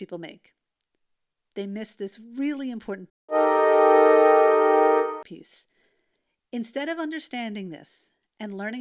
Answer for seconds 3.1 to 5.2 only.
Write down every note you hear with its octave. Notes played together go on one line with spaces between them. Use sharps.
D#4 G4 A4 A#4 D#5